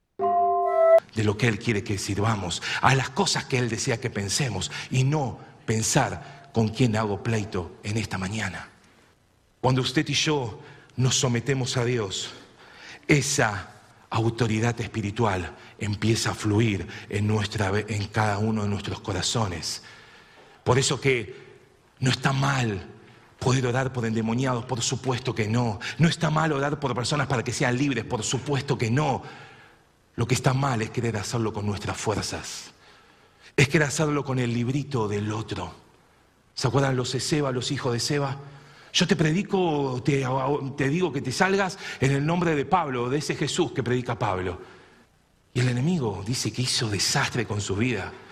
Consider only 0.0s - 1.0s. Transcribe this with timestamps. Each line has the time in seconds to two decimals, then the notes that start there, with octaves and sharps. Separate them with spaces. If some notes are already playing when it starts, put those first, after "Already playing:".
0.19 G4 F5 C6
0.64 E5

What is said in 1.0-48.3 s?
de lo que Él quiere que sirvamos, a las cosas que Él desea que pensemos y no pensar con quién hago pleito en esta mañana. Cuando usted y yo nos sometemos a Dios, esa autoridad espiritual empieza a fluir en, nuestra, en cada uno de nuestros corazones. Por eso que no está mal poder orar por endemoniados, por supuesto que no. No está mal orar por personas para que sean libres, por supuesto que no. Lo que está mal es querer hacerlo con nuestras fuerzas. Es querer hacerlo con el librito del otro. ¿Se acuerdan los de Seba, los hijos de Seba? Yo te predico, te, digo que te salgas en el nombre de Pablo, de ese Jesús que predica Pablo. Y el enemigo dice que hizo desastre con su vida.